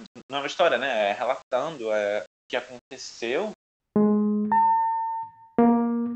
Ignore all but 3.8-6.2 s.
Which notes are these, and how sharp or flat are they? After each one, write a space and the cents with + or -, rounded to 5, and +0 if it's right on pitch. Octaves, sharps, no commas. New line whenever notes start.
G#3 +15
A5 +45
A#3 +15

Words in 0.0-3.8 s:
não é uma história, né? É relatando é, o que aconteceu